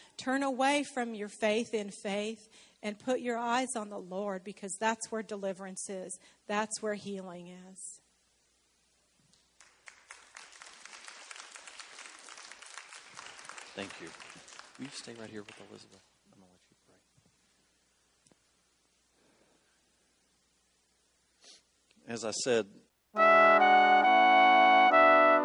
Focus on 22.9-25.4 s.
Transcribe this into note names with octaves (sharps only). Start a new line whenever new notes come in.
G#3 D4 F#4 E5
F#5
A3 C#4 E4 F#5
B3 D4 F#4 E5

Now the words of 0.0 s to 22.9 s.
Turn away from your faith in faith and put your eyes on the Lord because that's where deliverance is. That's where healing is. Thank you. Will you stay right here with Elizabeth? I'm going to let you pray. As I said,